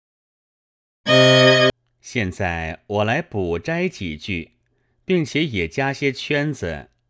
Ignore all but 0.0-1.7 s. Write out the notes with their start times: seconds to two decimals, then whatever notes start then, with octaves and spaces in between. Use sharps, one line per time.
1.07 C3 D#5 G#6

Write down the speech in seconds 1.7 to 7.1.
现在我来补摘几句，并且也加些圈子，